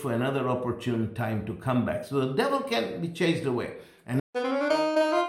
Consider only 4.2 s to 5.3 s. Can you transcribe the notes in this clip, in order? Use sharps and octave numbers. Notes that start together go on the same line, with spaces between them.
B3
C4
C#4
D4
D#4
D#4
F4